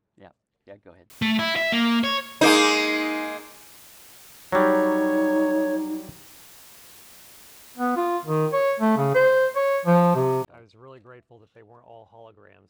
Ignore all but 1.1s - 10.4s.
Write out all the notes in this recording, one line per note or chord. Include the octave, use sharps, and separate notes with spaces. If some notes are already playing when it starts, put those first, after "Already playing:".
A3
E4
E5
A#3
C#5
G#3 A#3 D#4
F#3 G3 D#4 C#5
B3
F4
D#3
C#5
A3
C#3
C5
C#5
F3
C3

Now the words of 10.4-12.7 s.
Billy. I was really grateful that they weren't all holograms.